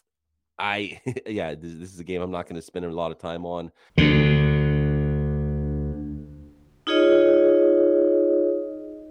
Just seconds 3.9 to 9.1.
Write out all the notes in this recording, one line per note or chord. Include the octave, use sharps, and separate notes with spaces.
D2 D3
D#4 F4 G#4 C#5 D#5